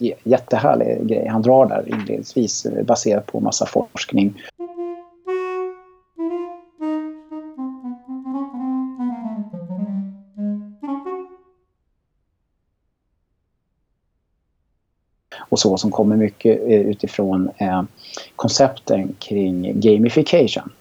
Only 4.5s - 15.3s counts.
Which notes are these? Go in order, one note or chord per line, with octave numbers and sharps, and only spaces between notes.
F4
F4
F#4
E4
F4
D#4
D#4
C4
B3
C4
C4
C#4
B3
C4
B3
A#3
A3
G#3
F3
F#3
G#3
G3
G#3
D4
C#4
F#4